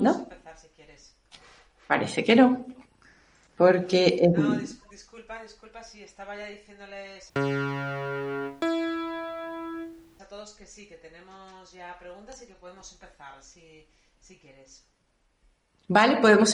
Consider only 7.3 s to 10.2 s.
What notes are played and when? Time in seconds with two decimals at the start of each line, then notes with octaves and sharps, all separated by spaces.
7.36 C#3
8.62 E4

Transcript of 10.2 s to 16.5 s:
a todos que sí, que tenemos ya preguntas y que podemos empezar, si, si quieres. Vale, podemos